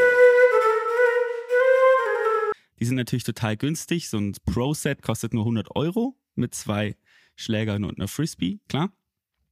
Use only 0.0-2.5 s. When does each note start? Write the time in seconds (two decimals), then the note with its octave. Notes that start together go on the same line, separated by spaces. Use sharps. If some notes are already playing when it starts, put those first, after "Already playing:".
Already playing: B4
0.51 A4
0.61 A4
0.70 A#4
0.88 A#4
0.97 B4
1.06 A#4
1.50 B4
1.60 C5
1.98 A#4
2.06 G#4
2.15 A#4
2.25 A4
2.34 G#4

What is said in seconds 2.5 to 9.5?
Die sind natürlich total günstig. So ein Pro-Set kostet nur 100 Euro mit zwei Schlägern und einer Frisbee, klar.